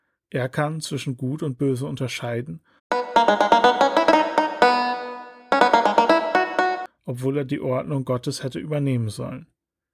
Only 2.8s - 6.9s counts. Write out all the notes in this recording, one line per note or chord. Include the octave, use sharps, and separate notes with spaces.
B3
A#3
G#3
G#3
A#3
B3
C#4
E4
E4
D#4
D#4
B3
C#4
B3
A#3
G#3
A#3
E4
F#4
F#4